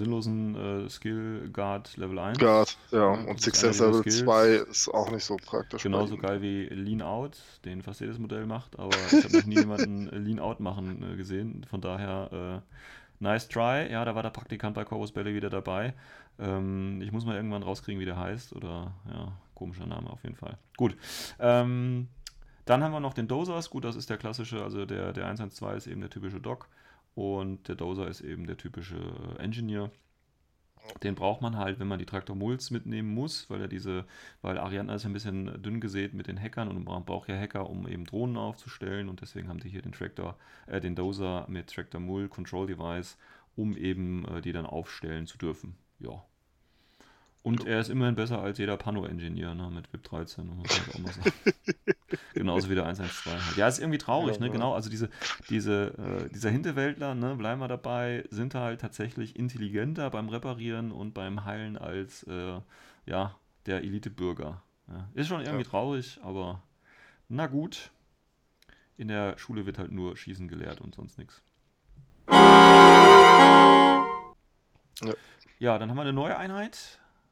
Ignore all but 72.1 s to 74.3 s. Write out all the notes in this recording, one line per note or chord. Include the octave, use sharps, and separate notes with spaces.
F3 G#3 C#4 G4 A#4 F#5 B5 C6
C#4